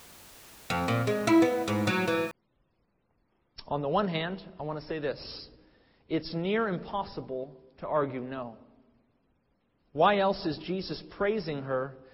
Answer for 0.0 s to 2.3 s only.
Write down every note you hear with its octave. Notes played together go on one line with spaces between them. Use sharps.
F2
A#2
G#3
E4
B3
G#2
F#3
E3